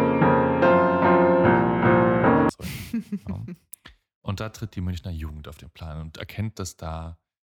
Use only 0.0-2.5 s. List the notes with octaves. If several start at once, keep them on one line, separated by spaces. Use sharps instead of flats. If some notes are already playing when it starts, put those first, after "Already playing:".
Already playing: F2 C#3 F3 A#3
F2 C#3 F3 A#3
F#2 F3 C4 F4 C5
F#2 F3 C4 F4 C5
C2 A#2 F3
C2 A#2 F3
F1 F2 D#3 A#3 C#4